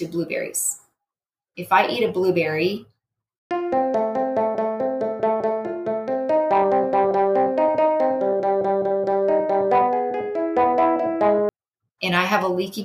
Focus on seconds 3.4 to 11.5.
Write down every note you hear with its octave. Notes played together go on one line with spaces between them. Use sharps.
F4
C4
A3
C4
A3
A3
C4
A3
A3
A3
F4
A3
C4
D#4
G3
C4
G3
G3
C4
D#4
D#4
C4
G3
G3
G3
G3
G3
D#4
G3
B3
G#4
G#4
E4
B3
E4
E4
G#3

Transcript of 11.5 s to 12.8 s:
and I have a leaky